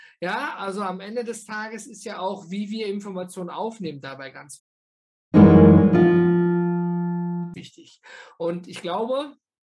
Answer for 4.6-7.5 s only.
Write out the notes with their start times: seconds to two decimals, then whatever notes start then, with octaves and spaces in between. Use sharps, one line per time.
5.34 F#2 E3 G3 G#3 A#3 D#4
5.93 F3 F4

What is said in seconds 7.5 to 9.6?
wichtig. Und ich glaube,